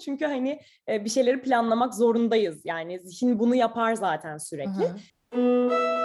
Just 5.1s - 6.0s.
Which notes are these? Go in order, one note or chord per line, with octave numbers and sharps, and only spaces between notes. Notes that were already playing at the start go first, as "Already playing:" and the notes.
B3
E5